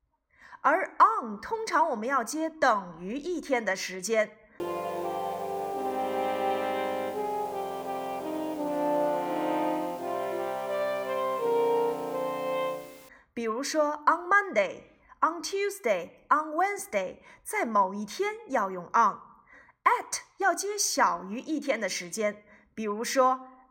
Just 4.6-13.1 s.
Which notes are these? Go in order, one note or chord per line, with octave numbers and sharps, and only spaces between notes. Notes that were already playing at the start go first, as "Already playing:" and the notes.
Already playing: G2 D3 F3 F4
G4
G4
G#2 G3 C4
F2 C3 G3 G#4
G4
G4
D#4
D3 F3 C4 D4
D#4
C3 G3 C4 F4
G4
D5
C5
D3 F3 C4 A#4
C5